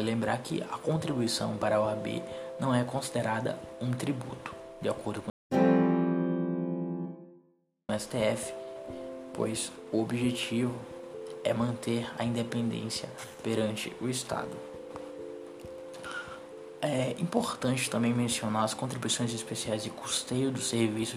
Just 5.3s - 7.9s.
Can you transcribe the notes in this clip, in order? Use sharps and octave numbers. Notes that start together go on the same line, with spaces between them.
E3 F3 G3 A3 C4 F4